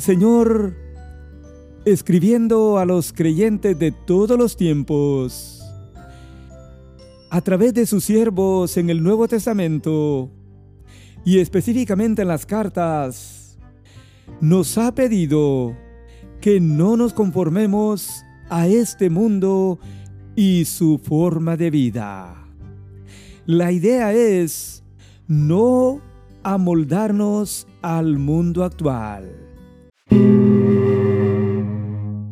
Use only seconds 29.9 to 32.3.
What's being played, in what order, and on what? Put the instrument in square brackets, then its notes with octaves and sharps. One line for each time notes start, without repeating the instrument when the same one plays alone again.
[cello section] G#2 [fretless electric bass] B2 [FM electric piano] G#3 [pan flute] G4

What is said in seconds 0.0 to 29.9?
Señor escribiendo a los creyentes de todos los tiempos, a través de sus siervos en el Nuevo Testamento y específicamente en las cartas, nos ha pedido que no nos conformemos a este mundo y su forma de vida. La idea es no amoldarnos al mundo actual